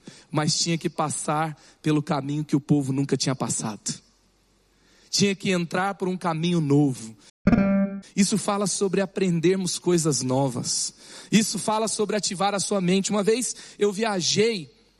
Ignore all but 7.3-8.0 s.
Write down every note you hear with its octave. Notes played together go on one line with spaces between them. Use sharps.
G3
A#3
G3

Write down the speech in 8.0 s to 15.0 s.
Isso fala sobre aprendermos coisas novas. Isso fala sobre ativar a sua mente. Uma vez eu viajei